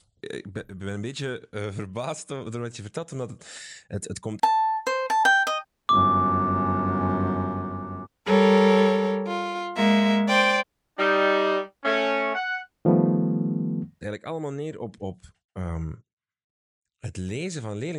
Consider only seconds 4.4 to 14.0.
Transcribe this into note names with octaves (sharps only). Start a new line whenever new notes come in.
A5
C5
A5
G5
D#5
G1 F#2 D6
G3 A4 A#4 C#5
F4
G#3 A#3 E5
C5 D5 G5
G3 D#4
A3 C#4
F#5
D#3 F3 G3 A3 B3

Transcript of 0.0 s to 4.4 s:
ik ben, een beetje uh, verbaasd door wat je vertelt, omdat het, het, het komt